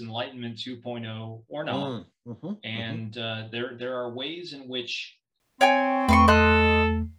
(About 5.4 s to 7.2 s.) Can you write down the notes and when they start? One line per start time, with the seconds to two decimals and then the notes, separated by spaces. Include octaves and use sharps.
5.61 C4 C#5 G5 G#5
6.09 E2 A3 B4 C6 C#6
6.28 A4 D#5 C6 F#6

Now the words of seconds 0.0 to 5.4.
Enlightenment 2.0 or not. Mm-hmm. and. Uh, there there are ways in which